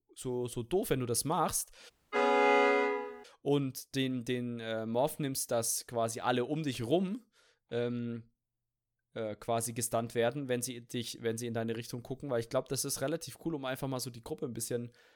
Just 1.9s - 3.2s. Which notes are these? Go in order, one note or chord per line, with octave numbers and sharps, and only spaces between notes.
B3 C#4 G#4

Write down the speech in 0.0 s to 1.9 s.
so, so doof, wenn du das machst